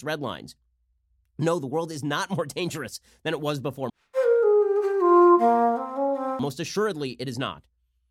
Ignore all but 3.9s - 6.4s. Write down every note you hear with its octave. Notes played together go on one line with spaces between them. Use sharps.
C5
A#4
G#4
G4
G#4
G4
F4
A#3
C4
C#4
C4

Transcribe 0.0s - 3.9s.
red lines. No, the world is not more dangerous than it was before.